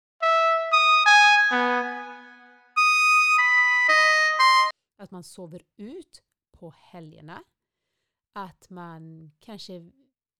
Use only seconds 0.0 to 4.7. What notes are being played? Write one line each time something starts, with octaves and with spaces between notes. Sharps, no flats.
E5
D#6
G#5
B3
D#6
B5
D#5
C6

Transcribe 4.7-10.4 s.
Att man sover ut på helgerna. Att man kanske